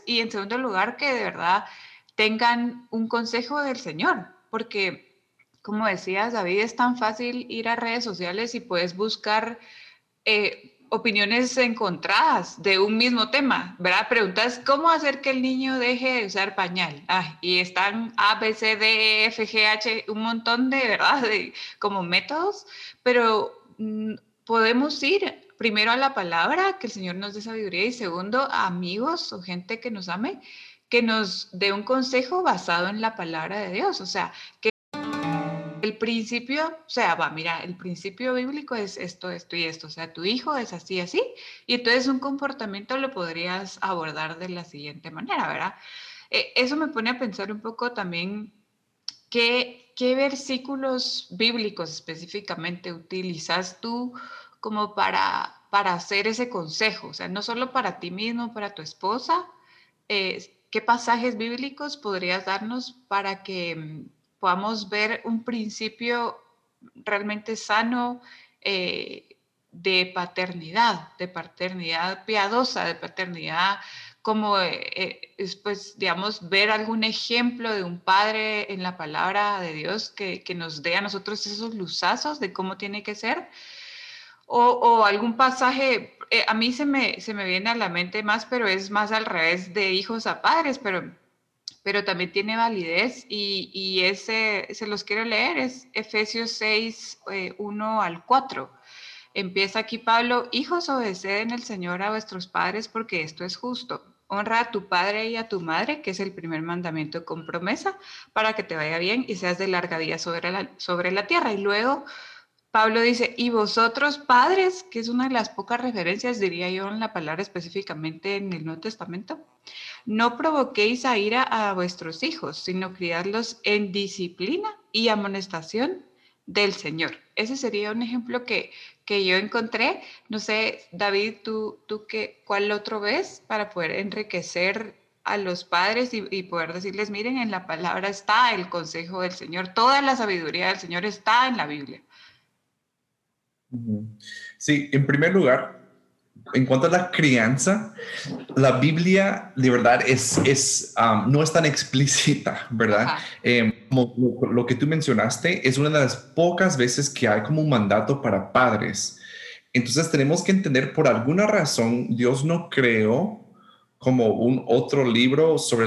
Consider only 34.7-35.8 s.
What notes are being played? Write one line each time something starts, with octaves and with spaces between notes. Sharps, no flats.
D4
A3
D4
E3
D#3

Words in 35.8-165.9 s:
el principio, o sea, va, mira, el principio bíblico es esto, esto y esto. O sea, tu hijo es así, así. Y entonces un comportamiento lo podrías abordar de la siguiente manera, ¿verdad? Eh, eso me pone a pensar un poco también qué, versículos bíblicos específicamente utilizas tú como para, para hacer ese consejo. O sea, no solo para ti mismo, para tu esposa, eh, ¿qué pasajes bíblicos podrías darnos para que mm, podamos ver un principio realmente sano eh, de paternidad, de paternidad piadosa, de paternidad como eh, eh, pues, digamos, ver algún ejemplo de un padre en la palabra de Dios que, que nos dé a nosotros esos luzazos de cómo tiene que ser? O, algún pasaje eh, a mí se me, se me viene a la mente más, pero es más al revés de hijos a padres, pero, pero también tiene validez y, y ese se los quiero leer, es Efesios 6, 1 eh, al 4. empieza aquí Pablo, hijos, obedeced el Señor a vuestros padres porque esto es justo. Honra a tu padre y a tu madre, que es el primer mandamiento con promesa, para que te vaya bien y seas de larga vida sobre la, sobre la tierra. Y luego Pablo dice, y vosotros padres, que es una de las pocas referencias, diría yo, en la palabra específicamente en el Nuevo Testamento, no provoquéis a ira a vuestros hijos, sino criadlos en disciplina y amonestación del Señor. Ese sería un ejemplo que, que yo encontré. No sé, David, ¿tú, tú qué, cuál otro ves para poder enriquecer a los padres y, y, poder decirles, miren, en la palabra está el consejo del Señor, toda la sabiduría del Señor está en la Biblia? Sí, en primer lugar, en cuanto a la crianza, la Biblia de verdad es, es um, no es tan explícita, ¿verdad? Eh, como lo, que tú mencionaste, es una de las pocas veces que hay como un mandato para padres. Entonces tenemos que entender por alguna razón Dios no creó como un otro libro sobre